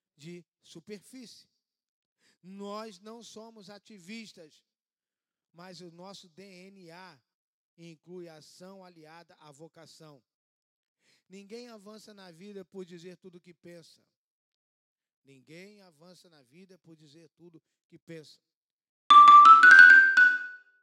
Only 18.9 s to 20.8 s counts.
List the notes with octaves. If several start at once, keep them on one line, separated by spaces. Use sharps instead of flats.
D6
D6
E6
F#6
G6
F#6
G6
F#6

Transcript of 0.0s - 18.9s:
de superfície. Nós não somos ativistas, mas o nosso DNA inclui ação aliada à vocação. Ninguém avança na vida por dizer tudo o que pensa. Ninguém avança na vida por dizer tudo que pensa,